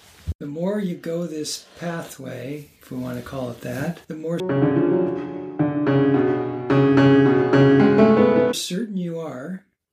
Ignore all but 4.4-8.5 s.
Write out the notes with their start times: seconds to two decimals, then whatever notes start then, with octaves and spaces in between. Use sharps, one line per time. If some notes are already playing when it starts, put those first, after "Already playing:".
Already playing: F#3
4.49 C#3
4.62 D3
4.76 F3
4.90 F#3
5.59 D3
5.87 C#3
6.14 B2
6.70 C#3
6.97 C#3
7.26 B2
7.53 C#3
7.80 G#3
7.98 A3
8.17 B3
8.36 B3